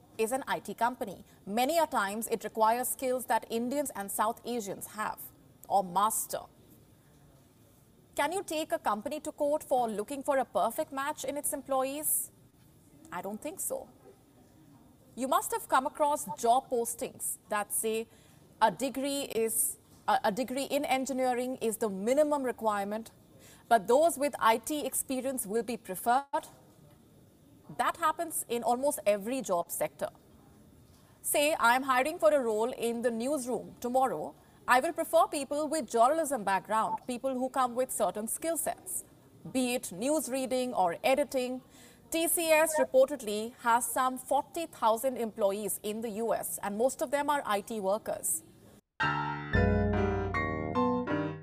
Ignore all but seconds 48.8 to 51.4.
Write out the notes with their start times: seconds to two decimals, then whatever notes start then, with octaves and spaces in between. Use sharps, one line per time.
49.00 D2 A5 A#5 E6 F6 G6
49.53 A#1 F#2 G#3 B4 F5 A6
49.93 G#2 G3
50.34 D#2 C#6 A#6 C7
50.75 B3 A5 C6
51.07 G2 D#3 D4